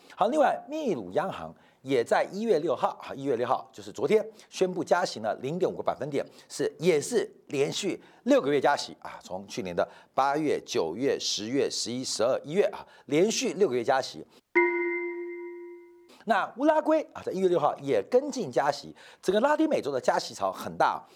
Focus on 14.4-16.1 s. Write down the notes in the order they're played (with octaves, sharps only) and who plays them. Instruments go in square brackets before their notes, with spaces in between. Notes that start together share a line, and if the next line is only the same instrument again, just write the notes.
[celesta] F4 C7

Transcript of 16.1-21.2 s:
那乌拉圭啊，在一月六号也跟进加息，整个拉丁美洲的加息潮很大。